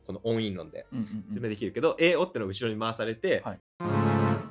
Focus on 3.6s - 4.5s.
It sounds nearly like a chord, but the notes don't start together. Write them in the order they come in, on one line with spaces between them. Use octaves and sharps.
F3 G#2 C#3 A3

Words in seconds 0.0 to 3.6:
この音韻論でうんうんうん。説明できるけど、えおっての後ろに回されて、はい。